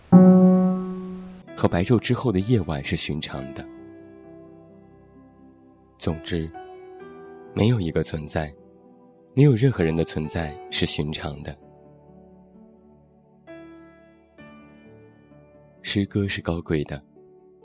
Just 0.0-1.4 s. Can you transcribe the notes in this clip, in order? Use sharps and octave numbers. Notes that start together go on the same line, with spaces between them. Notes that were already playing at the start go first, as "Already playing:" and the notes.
F#3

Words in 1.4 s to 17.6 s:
和白昼之后的夜晚是寻常的。总之，没有一个存在，没有任何人的存在是寻常的。”诗歌是高贵的，